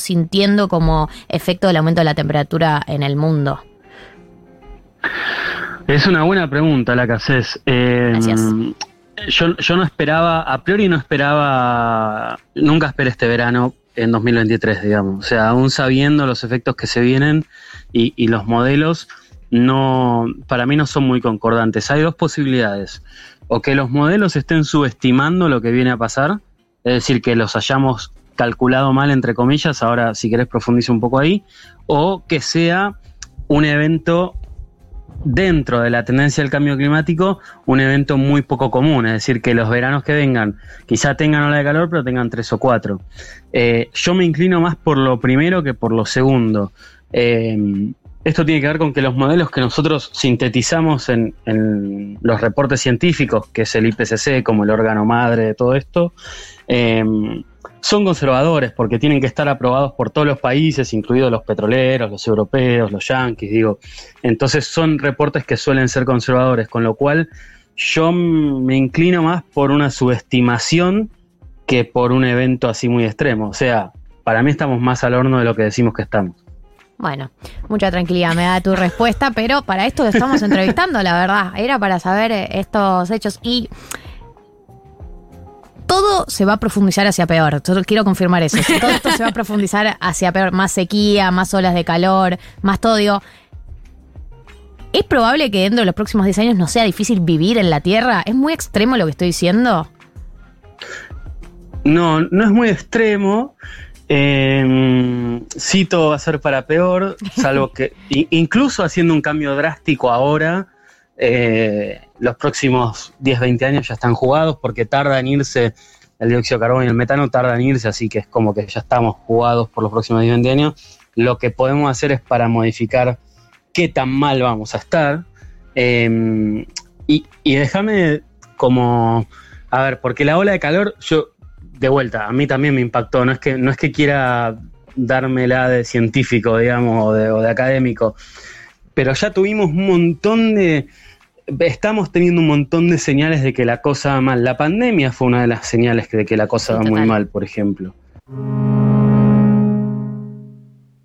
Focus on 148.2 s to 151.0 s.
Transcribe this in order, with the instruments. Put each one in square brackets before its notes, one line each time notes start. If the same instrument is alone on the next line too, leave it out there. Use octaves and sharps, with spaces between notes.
[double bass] C3 G#3